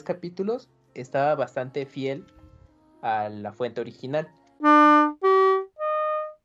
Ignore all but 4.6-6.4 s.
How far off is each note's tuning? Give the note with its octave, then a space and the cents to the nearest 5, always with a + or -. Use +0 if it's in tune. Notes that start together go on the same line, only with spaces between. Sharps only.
D4 +30
G4 -40
D#5 -25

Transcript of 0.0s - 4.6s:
capítulos, estaba bastante fiel a la fuente original.